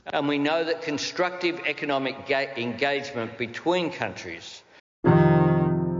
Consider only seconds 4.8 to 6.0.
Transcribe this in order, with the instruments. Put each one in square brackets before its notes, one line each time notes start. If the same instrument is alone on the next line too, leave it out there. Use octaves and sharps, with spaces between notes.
[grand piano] F2 C3 F3 [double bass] D#3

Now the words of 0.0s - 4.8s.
And we know that constructive economic engagement between countries